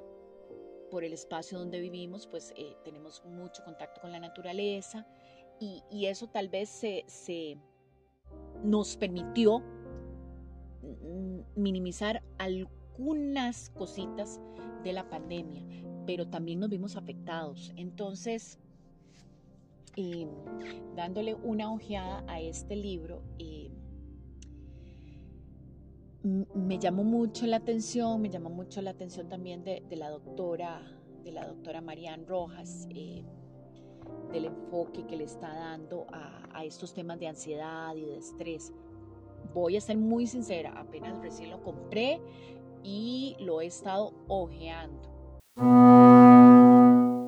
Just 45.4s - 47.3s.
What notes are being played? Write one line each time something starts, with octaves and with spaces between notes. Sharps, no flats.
B2 B3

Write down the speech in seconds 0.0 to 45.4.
por el espacio donde vivimos pues eh, tenemos mucho contacto con la naturaleza y, eso tal vez se, se nos permitió mm, minimizar algunas cositas de la pandemia, pero también nos vimos afectados. Entonces, eh, dándole una ojeada a este libro, eh, me llamó mucho la atención, me llamó mucho la atención también de, la doctora, de la doctora Marian Rojas, eh, del enfoque que le está dando a, a, estos temas de ansiedad y de estrés. Voy a ser muy sincera, apenas recién lo compré y lo he estado ojeando